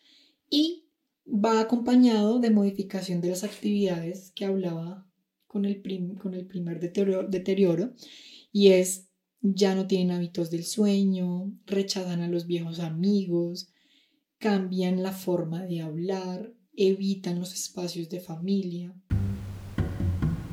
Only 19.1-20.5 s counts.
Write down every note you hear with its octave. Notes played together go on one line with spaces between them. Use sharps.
G2
F#2
F#2
E3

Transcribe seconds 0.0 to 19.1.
Y va acompañado de modificación de las actividades que hablaba con el, con el primer deterioro, deterioro y es ya no tienen hábitos del sueño, rechazan a los viejos amigos, cambian la forma de hablar, evitan los espacios de familia